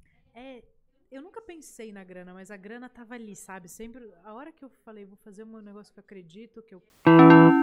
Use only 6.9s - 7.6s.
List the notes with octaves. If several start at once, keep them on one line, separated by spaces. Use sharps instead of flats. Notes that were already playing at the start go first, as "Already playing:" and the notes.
E3 E4
C#4
E4